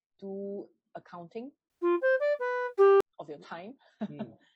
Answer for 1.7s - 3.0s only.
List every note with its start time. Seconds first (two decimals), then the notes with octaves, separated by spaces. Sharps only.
1.82 F4
2.01 C5
2.20 D5
2.39 B4
2.78 G4